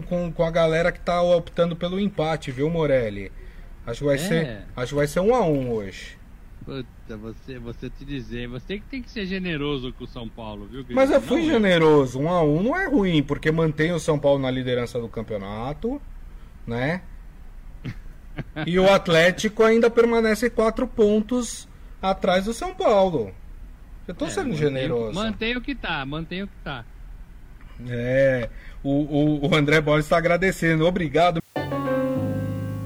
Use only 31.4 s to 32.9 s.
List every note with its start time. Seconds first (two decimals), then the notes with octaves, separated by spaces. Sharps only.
31.56 G#1 F#2 C#3 D4 D5
31.71 C#4 C#5
31.85 C4 C5
32.15 A1 G#2 D#3 F#3 B3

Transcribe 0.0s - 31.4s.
com, com a galera que tá optando pelo empate, viu, Morelli? Acho que vai é. ser. Acho que vai ser um a um hoje. Puta, você, você te dizer, você que tem que ser generoso com o São Paulo, viu? Mas eu fui não, generoso, um a um não é ruim, porque mantém o São Paulo na liderança do campeonato, né? e o Atlético ainda permanece quatro pontos atrás do São Paulo. Eu tô é, sendo generoso. Mantém o que tá, mantém o que tá. É, o, o, o André Borges está agradecendo. Obrigado,